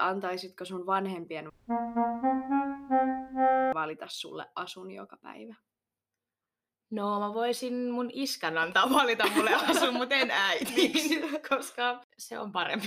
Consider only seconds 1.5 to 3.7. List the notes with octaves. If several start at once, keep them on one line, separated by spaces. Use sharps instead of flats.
A#3
A#3
C4
C#4
C4
C4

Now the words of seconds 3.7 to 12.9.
valita sulle asun joka päivä? No mä voisin mun iskän antaa valita mulle asun, mutta en äiti, koska se on parempi